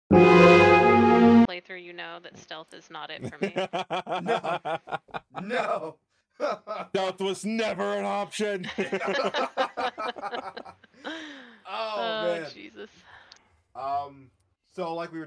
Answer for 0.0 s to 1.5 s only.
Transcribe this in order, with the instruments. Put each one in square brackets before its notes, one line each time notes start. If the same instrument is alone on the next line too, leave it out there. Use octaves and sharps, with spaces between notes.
[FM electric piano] G2 F3 F#4 [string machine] F4 B4 C5 [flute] G#4
[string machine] A#3